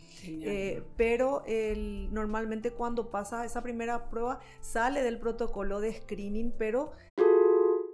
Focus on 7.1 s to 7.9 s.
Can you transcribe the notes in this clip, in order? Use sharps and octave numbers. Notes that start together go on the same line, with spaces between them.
F4 F#4 G#4 A4